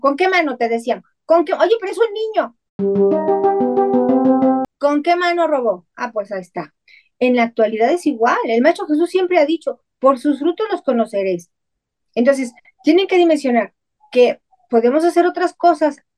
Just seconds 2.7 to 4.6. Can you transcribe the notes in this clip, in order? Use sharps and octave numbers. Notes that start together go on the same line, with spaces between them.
G3
G3
D#4
G4
G4
B3
G4
B3
C4
C4
C4